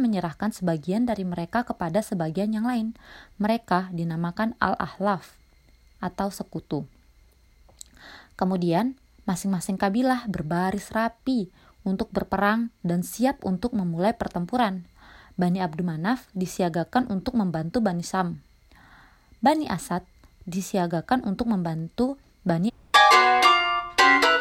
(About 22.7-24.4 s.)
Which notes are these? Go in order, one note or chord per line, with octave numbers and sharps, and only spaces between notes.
D#5 G5 G#5 D6
B3 F#4 C#5 C6
F4 A#5 D6
C#4 F#4 G4 C6
E4 B4 A#5 F#6